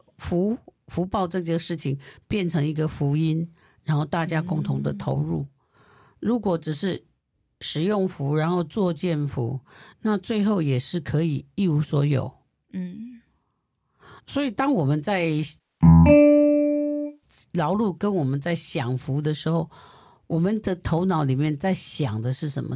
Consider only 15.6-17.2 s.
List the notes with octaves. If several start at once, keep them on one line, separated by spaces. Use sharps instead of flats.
E2
D4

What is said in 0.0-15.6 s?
福。福报这件事情变成一个福音，然后大家共同的投入。如果只是使用福，然后作贱福，那最后也是可以一无所有。嗯，所以当我们在